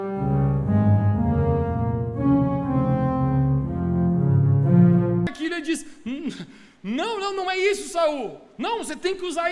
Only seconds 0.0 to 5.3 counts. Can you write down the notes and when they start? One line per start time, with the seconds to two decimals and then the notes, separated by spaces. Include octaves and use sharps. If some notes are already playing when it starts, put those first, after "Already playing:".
Already playing: G3
0.18 C#2 C#3
0.67 G#1 G2 G#3
1.16 F1 D#2 C#3 A#3
1.66 C2 A#2
2.16 F1 D#2 C#3 C#4
2.65 F1 D#2 C#3 C4
3.15 C#2 C#3
3.64 F1 F2 C3 F3
4.14 G#1 G2 C#3
4.64 A#1 A#2 F3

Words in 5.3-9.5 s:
aquilo, ele diz: hum, Não, não, não é isso, Saul. Não, você tem que usar